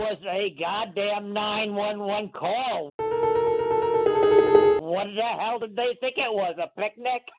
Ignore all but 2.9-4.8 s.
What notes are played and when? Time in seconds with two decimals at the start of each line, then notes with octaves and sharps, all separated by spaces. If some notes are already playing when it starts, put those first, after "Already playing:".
2.99 A4
3.11 A#4
3.23 A4
3.35 A#4
3.47 A4
3.59 A#4
3.71 A4
3.82 A#4
3.94 A4
4.06 G#4
4.15 A4
4.23 G#4
4.31 A4
4.39 G#4
4.47 A4
4.55 G#4
4.64 A4